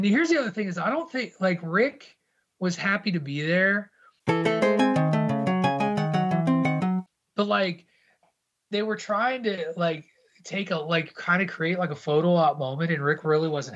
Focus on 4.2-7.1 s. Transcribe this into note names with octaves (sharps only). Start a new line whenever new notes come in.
E3 A4
A3 A4
G#3 C5
C4 G#5
D#3
A3
C#3
F#3
C#3 G#5
G#3 G#5
D#3 F#5
F#3 F#5
E3
C4
D#3 F#5
F#3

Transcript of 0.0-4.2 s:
And here's the other thing is I don't think like Rick was happy to be there,